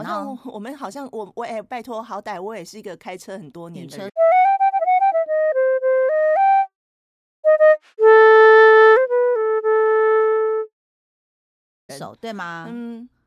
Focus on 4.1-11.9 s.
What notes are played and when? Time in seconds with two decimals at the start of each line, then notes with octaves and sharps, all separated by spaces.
4.17 E5
4.32 F#5
4.45 G5
4.59 G5
4.72 G5
4.80 E5
4.86 F#5
5.00 G5
5.13 E5
5.27 D#5
5.54 C5
5.81 C5
6.09 D#5
6.36 G5
7.45 D#5
7.59 D#5
8.00 A4
8.97 C5
9.08 B4
9.36 A4
9.63 A4